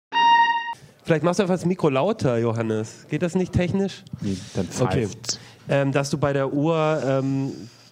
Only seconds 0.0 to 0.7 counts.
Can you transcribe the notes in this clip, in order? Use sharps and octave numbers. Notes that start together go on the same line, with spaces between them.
A#5